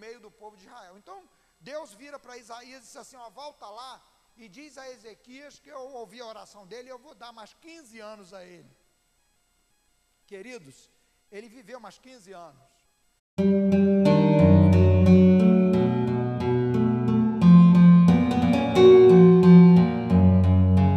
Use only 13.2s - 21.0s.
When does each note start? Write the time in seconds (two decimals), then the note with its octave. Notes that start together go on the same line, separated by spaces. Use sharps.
13.38 G3
13.72 G3
14.05 D#3 D4
14.39 F#2
14.73 F#3
15.06 F#3
15.39 A3
15.73 B2
16.07 B2
16.40 B2
16.74 A3
17.08 A3
17.41 F3
17.75 F3
18.08 A#2 B3
18.31 B3
18.42 A#2
18.53 C#4
18.75 A#2 F#4
19.09 F3
19.43 F3
19.76 A#2
20.10 F#2
20.44 F#2
20.77 C#3